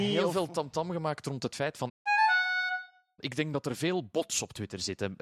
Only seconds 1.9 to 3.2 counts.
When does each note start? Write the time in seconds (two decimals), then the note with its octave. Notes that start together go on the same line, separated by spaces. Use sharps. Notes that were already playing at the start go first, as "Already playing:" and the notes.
2.07 G#5
2.17 A5
2.28 F#5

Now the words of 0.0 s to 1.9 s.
heel of- veel tamtam gemaakt rond het feit van...